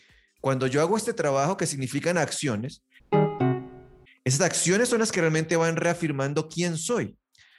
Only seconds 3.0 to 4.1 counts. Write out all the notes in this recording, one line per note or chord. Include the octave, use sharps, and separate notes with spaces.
D#3 G3 G#4
C3 F#4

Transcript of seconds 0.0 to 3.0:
Cuando yo hago este trabajo, que significan acciones,